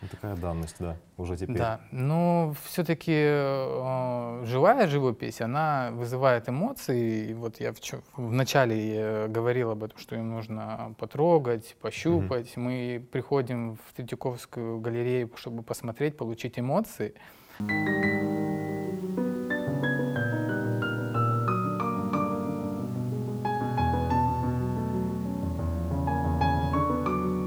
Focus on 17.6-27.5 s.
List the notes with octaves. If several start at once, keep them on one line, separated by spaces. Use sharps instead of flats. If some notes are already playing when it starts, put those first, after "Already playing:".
Already playing: G#2
D#3 B6
G3 A#6
G#2 B6
D#3
D#3
G#2
G3
F#3
F#3
B3
F#3
D4 A6
C#3
B3 G#6
B3
A#2 G6
D#4
G3 F#6
A#2
A#2 F6
B3
A#2 E6
A#2
F#3 D#6
D3
A#3 D6
G2
D3 D6
A#3
D3
G2
B2
B2
G#3
G#3
G#3 G#5
B2
E2 G#5
B3
B2 A5
B2
B2
F#3
A3
F#3
F#3
C#4
E2
E2
F3
C#3
A#3 G#5
E2
C#3 G#5
C#3
D3 C#6
B3
F#3 D6
F#3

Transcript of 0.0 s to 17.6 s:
Ну, такая данность, да, уже теперь. Да, но все-таки живая живопись, она вызывает эмоции. И вот я в, в начале э, говорил об этом, что ее нужно потрогать, пощупать. Мы приходим в Третьяковскую галерею, чтобы посмотреть, получить эмоции.